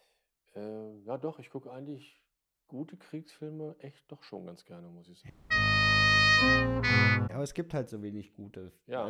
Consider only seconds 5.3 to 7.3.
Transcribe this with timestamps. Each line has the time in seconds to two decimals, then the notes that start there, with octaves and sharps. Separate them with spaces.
5.52 G#1 D#5
6.39 A#1 C4
6.83 G#2 B2 B3